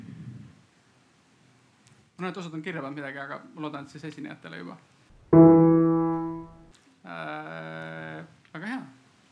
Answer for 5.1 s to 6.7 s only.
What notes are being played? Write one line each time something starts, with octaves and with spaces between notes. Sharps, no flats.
E3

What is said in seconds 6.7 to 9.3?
äh,. Väga hea.